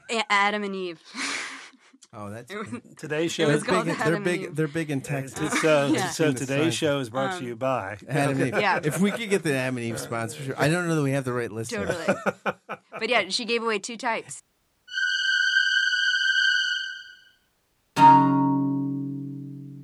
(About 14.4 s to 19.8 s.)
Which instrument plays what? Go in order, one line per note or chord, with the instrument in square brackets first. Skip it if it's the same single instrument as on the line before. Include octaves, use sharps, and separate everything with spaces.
[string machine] F#6 G6
[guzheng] C#3 F#3 D#4 F5 A#5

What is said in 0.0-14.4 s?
A- Adam and Eve. Oh, that's Today's show It they're was called big. Adam They're and big. Eve. They're big in Texas. So, uh, Yeah. so today's show is brought to um, you by. Adam and Eve. Yeah. If we could get the Adam and Eve sponsorship, I don't know that we have the right list. Totally. but yeah, she gave away two types.